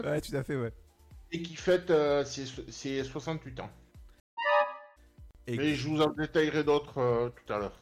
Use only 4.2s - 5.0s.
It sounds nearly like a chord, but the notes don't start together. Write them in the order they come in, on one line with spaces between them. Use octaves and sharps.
A#5 B5 D5 D#6 G#5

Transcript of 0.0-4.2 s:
Ouais, tout à fait, ouais. Et qui fête euh, ses, ses 68 ans.